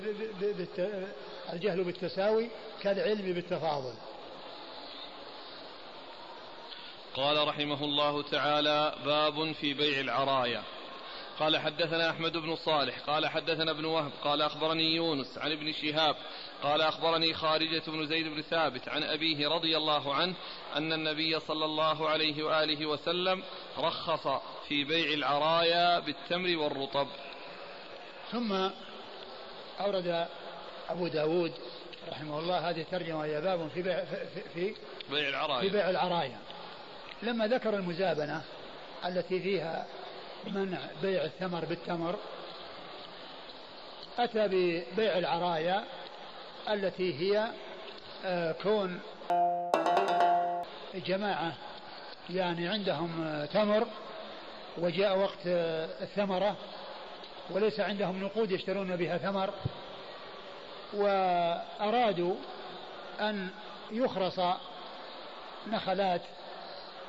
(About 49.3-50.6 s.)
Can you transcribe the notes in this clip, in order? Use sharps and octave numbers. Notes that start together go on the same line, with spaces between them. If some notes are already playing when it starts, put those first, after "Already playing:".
Already playing: F3
E3
F3
G3
F3
F3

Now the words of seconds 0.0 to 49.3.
بالت... الجهل بالتساوي كالعلم بالتفاضل. قال رحمه الله تعالى باب في بيع العرايا. قال حدثنا أحمد بن صالح قال حدثنا ابن وهب قال أخبرني يونس عن ابن شهاب قال أخبرني خارجة بن زيد بن ثابت عن أبيه رضي الله عنه أن النبي صلى الله عليه وآله وسلم رخص في بيع العرايا بالتمر والرطب. ثم أورد أبو داود رحمه الله هذه الترجمة وهي باب في بيع في, في بيع العرايا. في بيع العرايا. لما ذكر المزابنة التي فيها منع بيع الثمر بالتمر أتى ببيع العرايا التي هي آه، كون